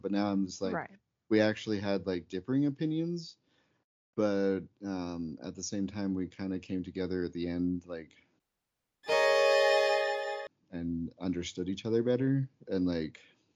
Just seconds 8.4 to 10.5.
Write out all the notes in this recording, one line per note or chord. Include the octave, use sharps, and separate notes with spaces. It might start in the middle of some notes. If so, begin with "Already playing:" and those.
G#4 A#4 C#5 D#5 A6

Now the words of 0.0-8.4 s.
But now I'm just like right. we actually had like differing opinions, but um, at the same time we kind of came together at the end like